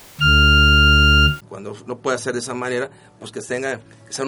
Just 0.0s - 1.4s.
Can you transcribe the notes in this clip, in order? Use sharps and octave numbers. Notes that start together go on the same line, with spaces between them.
D2 F6